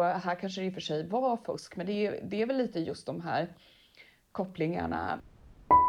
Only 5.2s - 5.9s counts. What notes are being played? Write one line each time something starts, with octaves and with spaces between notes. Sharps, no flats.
B5